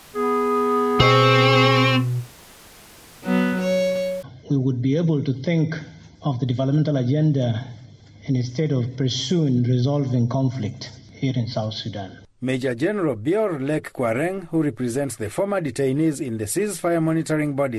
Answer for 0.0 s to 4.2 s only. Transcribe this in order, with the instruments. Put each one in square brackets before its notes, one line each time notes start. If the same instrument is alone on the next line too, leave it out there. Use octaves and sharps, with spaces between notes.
[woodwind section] B3 G#4
[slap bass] B2 [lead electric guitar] C4 [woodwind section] G#4 C#6
[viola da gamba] F#3 B3
C#5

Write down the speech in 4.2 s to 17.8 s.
we would be able to think of the developmental agenda instead of pursuing resolving conflict here in South Sudan. Major General Bior Lek Kwareng, who represents the former detainees in the ceasefire monitoring body,